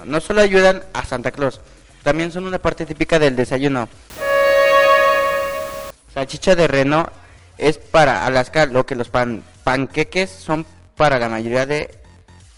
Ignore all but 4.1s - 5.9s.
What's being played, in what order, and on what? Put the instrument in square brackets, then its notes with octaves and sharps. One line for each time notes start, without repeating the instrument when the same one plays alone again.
[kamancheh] C#5 D#5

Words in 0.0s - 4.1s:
No solo ayudan a Santa Claus, también son una parte típica del desayuno.